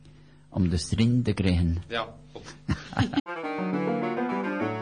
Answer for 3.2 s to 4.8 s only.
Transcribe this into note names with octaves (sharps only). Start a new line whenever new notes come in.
F3
E3
D#3 D4
F#3
D3 E3
A#3
F#3 F4
F3 B3
E3 G3
F3 D4
A2 F#3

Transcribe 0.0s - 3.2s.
Om de. Ja.